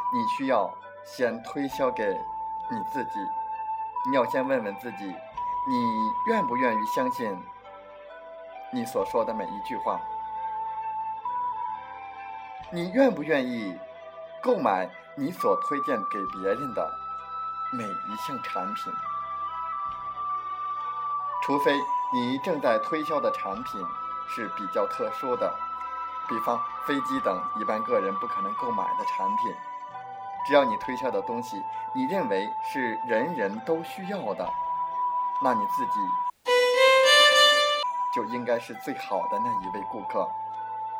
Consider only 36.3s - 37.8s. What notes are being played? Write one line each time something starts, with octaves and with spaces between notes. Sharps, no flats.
B4
C5
D5
D5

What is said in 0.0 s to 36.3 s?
你需要先推销给你自己，你要先问问自己，你愿不愿意相信？你所说的每一句话，你愿不愿意购买你所推荐给别人的每一项产品？除非你正在推销的产品是比较特殊的，比方飞机等一般个人不可能购买的产品。只要你推销的东西，你认为是人人都需要的，那你自己